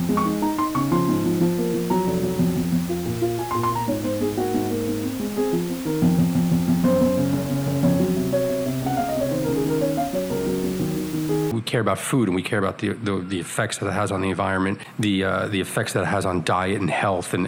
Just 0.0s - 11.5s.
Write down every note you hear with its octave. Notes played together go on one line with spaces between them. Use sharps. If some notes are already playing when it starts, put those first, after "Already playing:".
Already playing: F2
G#3
C#6
D#4
D#4 A#5
D#4 C6
C#3 C#6
F3 C6
G#2
F3
F3
A#3
F3
F#3 A#5
F1
F#3
F2
F2
F2
F4
A#2
F4
F4 G#5
C6
A#2
C6
F4 A#5
G#2 C#5
G#2 C5
G#2 G#4
A#3 F#4
G#2
A#3
G#2
C4
G#3
C4 G#4
F3
C4
D#3 A#4
F2
F2
F2
F2
F2
F#2 C5
F#2
C#3
F#1
C#3
F#1
F2 C#5
F#3
C3
F#3 C#5
C3
C3
C#2 F#5
C#2 F5
D#5
C3 C#5
D#3 C5
A#4
C#2
G#4
D#3 A#4
C#4 C#5
C#4 F5
F#3 C#5
C#2 A#4
F#3
F#3
D#2
D#3
D#3
D#3 G#4